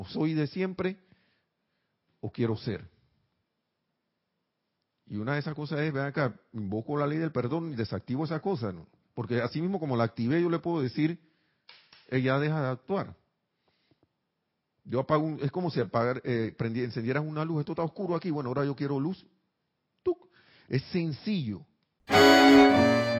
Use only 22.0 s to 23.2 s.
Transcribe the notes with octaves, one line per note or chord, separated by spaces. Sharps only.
C#4 E4 G#4 D5 F#5
A#2 D5